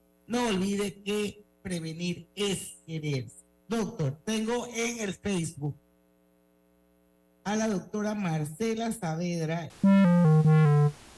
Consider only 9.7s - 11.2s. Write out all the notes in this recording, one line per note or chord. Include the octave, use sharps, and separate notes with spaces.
G3
F3
D#3
D#3
D3